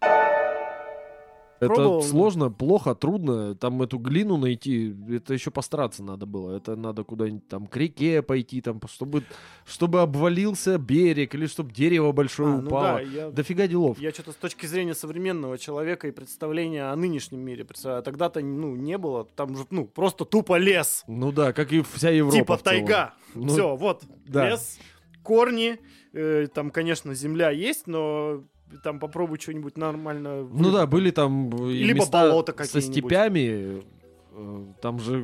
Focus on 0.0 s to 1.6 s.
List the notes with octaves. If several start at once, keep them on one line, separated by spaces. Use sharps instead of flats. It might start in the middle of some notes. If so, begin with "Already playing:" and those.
A4 D5 D#5 F#5 A5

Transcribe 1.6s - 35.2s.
это пробовал. сложно, плохо, трудно. Там эту глину найти, это еще постараться надо было. Это надо куда-нибудь там к реке пойти, там, чтобы, чтобы обвалился берег или чтобы дерево большое А, ну упало. да, я, Дофига делов. я что-то с точки зрения современного человека и представления о нынешнем мире представляю. А Тогда-то ну, не было. Там же ну, просто тупо лес. Ну да, как и вся Европа. типа тайга. Ну, Все, вот. да. Лес, корни. э, там, конечно, земля есть, но там попробуй что-нибудь нормально. Ну да, были там и Либо места болота со степями. Э, Там же,